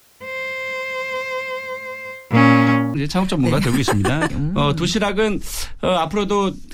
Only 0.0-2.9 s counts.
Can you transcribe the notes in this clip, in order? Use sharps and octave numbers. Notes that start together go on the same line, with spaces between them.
C5
A#2 C#4